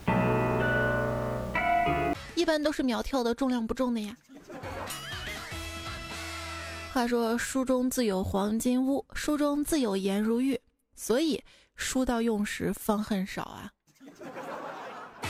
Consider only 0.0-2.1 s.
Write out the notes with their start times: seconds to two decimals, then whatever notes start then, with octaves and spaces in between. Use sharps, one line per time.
0.08 B1 E3 G3 A3 G4 G#4 A5
0.60 C5 D5 F#6
1.55 E4 F5 F#5
1.86 D2 F4 G4 G#4